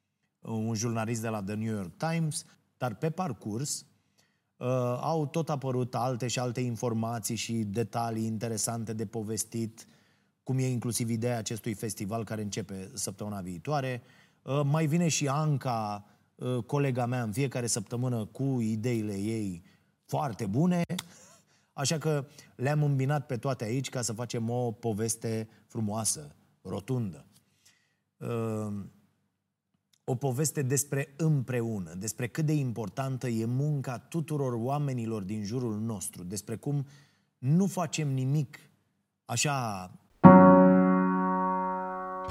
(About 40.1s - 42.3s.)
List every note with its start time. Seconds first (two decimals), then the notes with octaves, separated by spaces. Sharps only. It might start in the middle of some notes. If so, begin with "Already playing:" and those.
40.24 F#3 C#4 F#4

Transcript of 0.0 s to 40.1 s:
un jurnalist de la The New York Times, dar pe parcurs uh, au tot apărut alte și alte informații și detalii interesante de povestit, cum e inclusiv ideea acestui festival care începe săptămâna viitoare. Uh, mai vine și Anca, uh, colega mea, în fiecare săptămână cu ideile ei foarte bune, așa că le-am îmbinat pe toate aici ca să facem o poveste frumoasă, rotundă. Uh, o poveste despre împreună, despre cât de importantă e munca tuturor oamenilor din jurul nostru, despre cum nu facem nimic așa